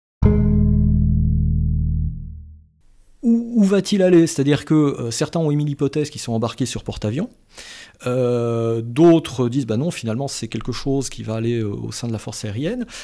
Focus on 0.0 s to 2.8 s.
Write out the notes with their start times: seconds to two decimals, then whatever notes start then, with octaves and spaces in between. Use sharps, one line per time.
0.23 D#1 G#3